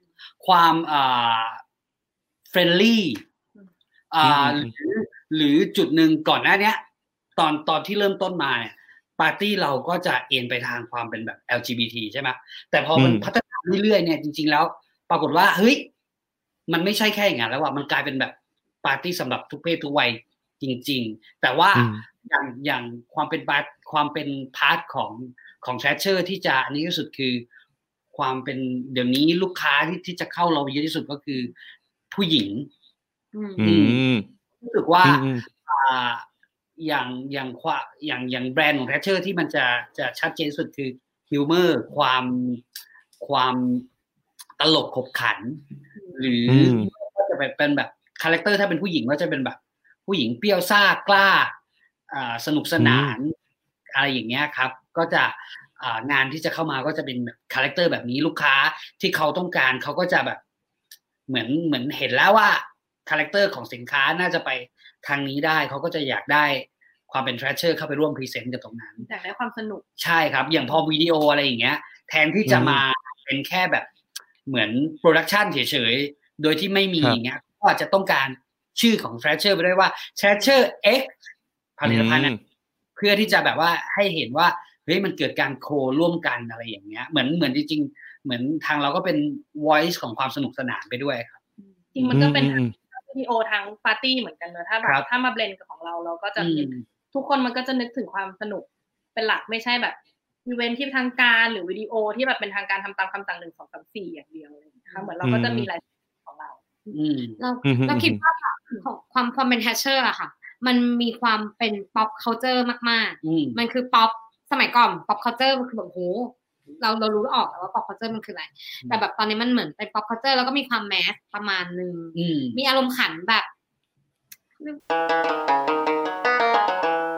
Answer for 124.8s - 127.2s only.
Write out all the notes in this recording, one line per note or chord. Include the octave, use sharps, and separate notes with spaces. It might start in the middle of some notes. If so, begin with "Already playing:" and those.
E3
E3
E3
D#3
C#3
D#3
D#3
F#3
B3
A#3
G#3
F#3
E3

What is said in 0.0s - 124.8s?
ความอ่า friendly อ่าอืหมรือหรือจุดหนึ่งก่อนหน้าเนี้ยตอนตอนที่เริ่มต้นมาเนี่ย ปาร์ตี้เราก็จะ lean ไปทางความเป็นแบบ LGBT ใช่ไหม แต่พอมันอืมพัฒนาเรื่อยๆเนี่ยจริง ๆ แล้วปรากฏว่าเฮ้ยมันไม่ใช่แค่อย่างนั้นแล้วว่ามันกลายเป็นแบบปาร์ตี้สำหรับทุกเพศทุกวัยจริง ๆ แต่ว่าอืมอย่างอย่างความเป็นปาร์ตความเป็น part ของ ของ Trasher ที่จะอันนี้ที่สุดคือ ความเป็นเดี๋ยวนี้ลูกค้าที่ที่จะเข้าเราเยอะที่สุดก็คือผู้หญิงอืมอืมรู้สึกว่า อืมอ่าอย่างอย่างควาอย่างอย่างแบรนด์ของ Trasher ที่มันจะ จะชัดเจนที่สุดคือ humor ความ ความตลกขบขันหรืออมก็จะแบบเป็นแบบ character ถ้าเป็นผู้หญิงก็จะเป็นแบบ ผู้หญิงเปรี้ยวซ่ากล้าอ่าสนุกสนานอะไรอย่างเงี้ยครับ ก็จะ อ่างานที่จะเข้ามาก็จะเป็นแบบ character แบบนี้ลูกค้า ที่เขาต้องการเขาก็จะแบบเหมือนเหมือนเห็นแล้วว่า character ของสินค้าน่าจะไป ทางนี้ได้เขาก็จะอยากได้ ความเป็น t r a เชอร์เข้าไปร่วม present กับตรงนั้นอยากได้ความสนุกใช่ครับ อย่างพอวิดีโออะไรอย่างเงี้ย แทนที่จะอืมมาเป็นแค่แบบ เหมือน production เฉยๆ โดยที่ไม่มีครับอย่างเงี้ยก็อาจจะต้องการ ชื่อของ t r a เชอร์ไปด้วยว่า Trasher X ผลิตภัณฑ์น่ะเพื่อที่จะแบบว่าให้เห็นว่า เฮ้ยมันเกิดการ co ร่วมกันอะไรอย่างเงี้ย เหมือนเหมือนจริงๆเหมือนทางเราก็เป็น voice ของความสนุกสนานไปด้วยครับ จริงมันก็เป็นอืม วิดีโอทั้งปาร์ตี้เหมือนกันเนอะถ้าแบบครับถ้ามา blend กับของเราเราก็จะอืม ทุกคนมันก็จะนึกถึงความสนุกเป็นหลักไม่ใช่แบบอีเวนท์ที่ทางการหรือวิดีโอที่แบบเป็นทางการทำตามคำสั่งหนึ่งสองสามสี่อย่างเดียวอะไรอย่างเลยนะคะเหมือนเราก็จะมีรายของเราอืมเราอืมเราคิดว่า ของความความเป็น Trasher อะค่ะ มันมีความเป็น pop culture มากอืมๆมันคือ pop สมัยก่อน pop culture มันคือแบบโห เราเรารู้ออกแล้วว่า pop culture มันคืออะไร แต่แบบตอนนี้มันเหมือนเป็น pop culture แล้วก็มีความ mass ประมาณหนึ่งอืมมีอารมณ์ขันแบบ